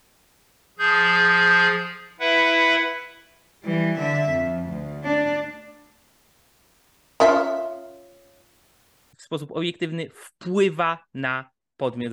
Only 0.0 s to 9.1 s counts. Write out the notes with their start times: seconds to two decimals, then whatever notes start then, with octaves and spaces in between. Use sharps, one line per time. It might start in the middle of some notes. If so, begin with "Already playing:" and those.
0.79 F3 G#4 G6
2.20 E4 B4 E5 F#5
3.64 E3 G3
3.98 D3 E5
4.31 F2
4.70 D2
5.04 D4
7.20 C#4 F4 E5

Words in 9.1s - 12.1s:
w sposób obiektywny wpływa na podmiot